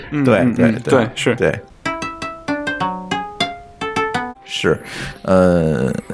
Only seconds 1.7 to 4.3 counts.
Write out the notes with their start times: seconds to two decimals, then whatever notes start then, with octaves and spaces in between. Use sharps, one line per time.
1.85 E4
2.02 E5
2.22 E5
2.48 D4
2.67 C5
2.80 F#3
3.11 G#4
3.40 F5
3.81 A4
3.96 A4
4.14 B3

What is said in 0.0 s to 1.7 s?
对对对是对